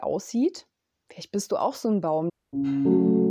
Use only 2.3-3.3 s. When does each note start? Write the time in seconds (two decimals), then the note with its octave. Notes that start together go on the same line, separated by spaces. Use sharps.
2.53 C#3
2.85 F#3 A3